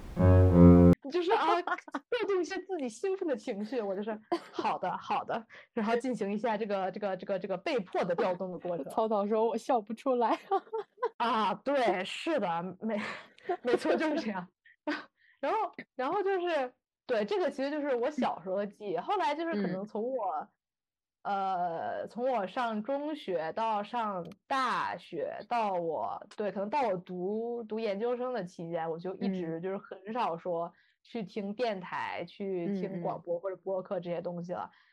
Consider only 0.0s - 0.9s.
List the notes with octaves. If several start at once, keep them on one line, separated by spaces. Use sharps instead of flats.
F#2
F2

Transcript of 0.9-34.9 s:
就是啊，调动一下自己兴奋的情绪。我就是好的好的，然后进行一下这个这个这个这个被迫的调动的过程。曹操说：“我笑不出来。”啊，对，是的，没没错，就是这样。然后然后就是对这个，其实就是我小时候的记忆。后来就是可能从我。呃，从我上中学到上大学，到我对，可能到我读读研究生的期间，我就一直就是很少说去听电台、去听广播或者播客这些东西了。